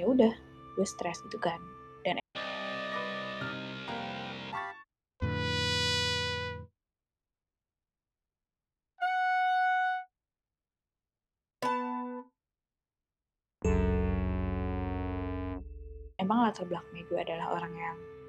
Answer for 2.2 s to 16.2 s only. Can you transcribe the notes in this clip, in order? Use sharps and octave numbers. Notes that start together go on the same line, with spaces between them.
C2 D5 D#5
B4 D6 A#6
C3 D#4 F6
F1 A#3 A#4 B4 G5
G4 F5 A5 B5 C#6 A6
F2 A2 D3 B4
F#5
B3 A5
G1 C#2 F#2 A4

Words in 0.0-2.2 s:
ya udah gue stres gitu kan. Dan